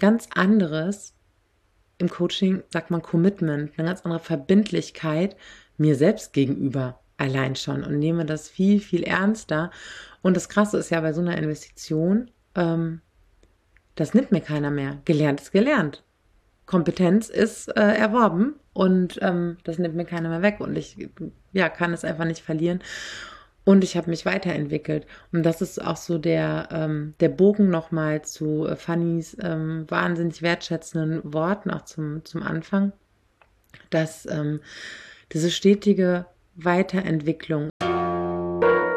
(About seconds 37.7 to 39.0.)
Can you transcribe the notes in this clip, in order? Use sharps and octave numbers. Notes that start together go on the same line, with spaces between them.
F2 F4 F#4
A#4 B4 C#5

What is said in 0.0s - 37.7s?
ganz anderes im Coaching, sagt man Commitment, eine ganz andere Verbindlichkeit mir selbst gegenüber allein schon und nehme das viel, viel ernster. Und das Krasse ist ja bei so einer Investition, ähm, das nimmt mir keiner mehr. Gelernt ist gelernt. Kompetenz ist äh, erworben und ähm, das nimmt mir keiner mehr weg und ich ja kann es einfach nicht verlieren und ich habe mich weiterentwickelt und das ist auch so der ähm, der Bogen nochmal zu äh, Fannys ähm, wahnsinnig wertschätzenden Worten auch zum zum Anfang, dass ähm, diese stetige Weiterentwicklung.